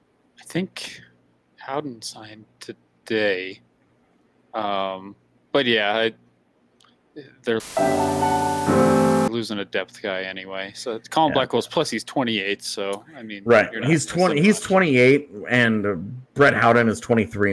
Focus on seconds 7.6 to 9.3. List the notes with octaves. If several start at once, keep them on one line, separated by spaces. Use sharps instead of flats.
F#2 D3 G3 B3 E5 G5
F#5 A5
F#5 A5
G2 E3 A3 C4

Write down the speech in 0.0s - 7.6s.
I think Howden signed today. Um, but yeah, I, they're